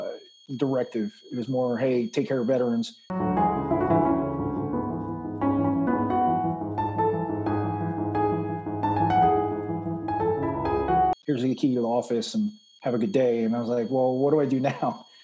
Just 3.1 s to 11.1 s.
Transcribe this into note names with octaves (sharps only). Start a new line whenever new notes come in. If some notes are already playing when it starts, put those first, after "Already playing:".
Already playing: F#3 F#4
D2
E3 G#3 G#4
C#3
D2 E4
F#4
D2 E3 E4
E3 C#4
C#3
D2
D2
G#2 B3
E3
E3
G#2
G#2 C#4
E3
C#4
E3
B3 B4
G#2
G#2 F#4 F#5
E3
E3
G#2
G#2 A5
E3 A4 A5
E3
G#2
G#2 G#4 G#5
E3
E3
G#2
G#2 G#4 G#5
E3
E3
G#2
G#2 A5
E3 G#5
F#5
E3
G#4 G#5
G#2
G#2
E3
E3
G#2
G#5
E3 A4 A5
C#3
E4 E5
C#2
G#4 G#5
C#2
E3 F#4 F#5